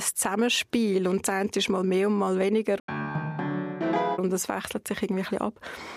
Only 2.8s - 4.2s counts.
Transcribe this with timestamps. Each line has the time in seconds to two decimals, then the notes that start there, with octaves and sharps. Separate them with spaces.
2.88 D2
3.15 D#3
3.39 D3 F#3
3.81 E3 A3 C4
3.93 G#4 B4 F5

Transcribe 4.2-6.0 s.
und es wechselt sich irgendwie ein bisschen ab.